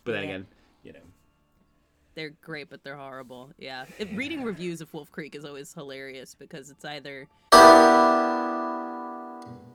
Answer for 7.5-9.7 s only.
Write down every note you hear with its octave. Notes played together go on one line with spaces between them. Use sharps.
B3 D4 E4 G4 A#4